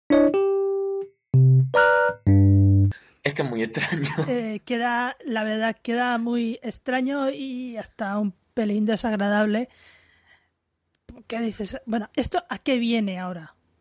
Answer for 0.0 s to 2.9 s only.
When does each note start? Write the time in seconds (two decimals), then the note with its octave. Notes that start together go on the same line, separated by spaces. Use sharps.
0.10 D4 E4 C#5 D#5
0.34 G4
1.34 C3
1.74 B4 D5 A#5 F6 F#6
2.27 G2 D4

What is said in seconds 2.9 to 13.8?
Es que es muy extraño. Eh, queda, la verdad, queda muy extraño y hasta un pelín desagradable. ¿Qué dices? Bueno, ¿esto a qué viene ahora?